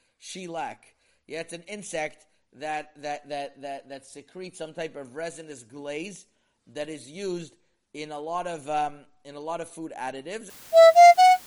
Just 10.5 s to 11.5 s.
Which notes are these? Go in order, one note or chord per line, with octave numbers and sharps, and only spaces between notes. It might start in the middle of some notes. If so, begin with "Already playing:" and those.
E5
F5
F#5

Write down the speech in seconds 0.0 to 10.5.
Shellac. Yeah, it's an insect that that that that that secretes some type of resinous glaze that is used in a lot of um, in a lot of food additives.